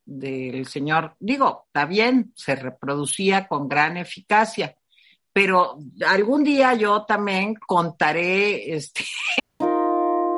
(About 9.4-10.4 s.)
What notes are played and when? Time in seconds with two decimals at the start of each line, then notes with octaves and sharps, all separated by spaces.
9.60 D#4 F4 A#4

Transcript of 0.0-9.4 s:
del señor. Digo, está bien, se reproducía con gran eficacia, pero algún día yo también contaré este,